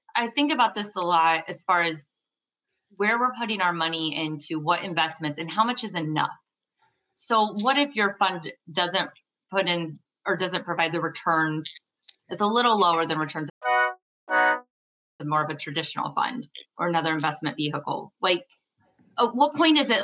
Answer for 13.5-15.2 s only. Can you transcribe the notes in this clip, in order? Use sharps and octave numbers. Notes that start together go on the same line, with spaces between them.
F#4 B4 D#5 F#5
B3 D#4 F#4 C#5 F#5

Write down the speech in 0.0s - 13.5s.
i think about this a lot as far as where we're putting our money into what investments and how much is enough. So what if your fund doesn't put in or doesn't provide the returns? It's a little lower than returns